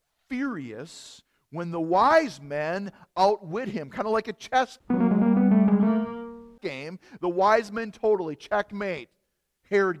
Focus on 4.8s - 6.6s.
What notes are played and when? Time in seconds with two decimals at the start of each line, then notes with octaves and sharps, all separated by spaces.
4.90 F#3 B3
5.00 A#3
5.11 G#3
5.21 G3 A#3
5.37 B3
5.51 A3
5.68 G#3
5.82 A3 A#3